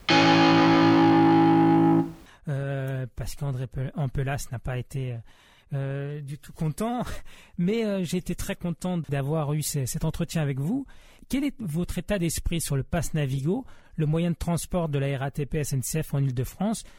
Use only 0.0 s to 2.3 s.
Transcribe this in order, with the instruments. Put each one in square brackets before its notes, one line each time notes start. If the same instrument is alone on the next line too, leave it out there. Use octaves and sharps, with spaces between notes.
[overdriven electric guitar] E3 C#4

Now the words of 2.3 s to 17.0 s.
euh, parce qu'André Pe- Ampelas n'a pas été euh, du tout content, mais euh, j'ai été très content d'avoir eu ce- cet entretien avec vous. Quel est votre état d'esprit sur le pass Navigo, le moyen de transport de la RATP SNCF en Ile-de-France,